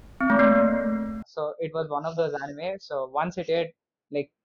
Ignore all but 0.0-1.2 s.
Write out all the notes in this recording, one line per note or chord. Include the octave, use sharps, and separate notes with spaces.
C4
A3
A#3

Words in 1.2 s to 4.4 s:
So it was one of those anime so once it ate like